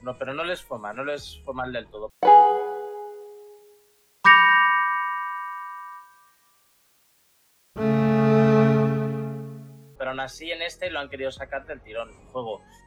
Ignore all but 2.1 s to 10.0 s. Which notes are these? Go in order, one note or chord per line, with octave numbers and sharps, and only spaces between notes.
G#4 B4 F#5
B5 D6 G6 A#6 C#7 F7
C#3 A3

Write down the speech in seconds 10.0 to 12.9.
Pero aún así en este lo han querido sacar del tirón el juego.